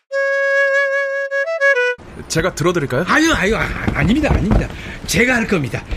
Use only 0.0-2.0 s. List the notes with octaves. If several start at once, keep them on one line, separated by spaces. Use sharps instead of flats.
C#5
C#5
E5
C#5
B4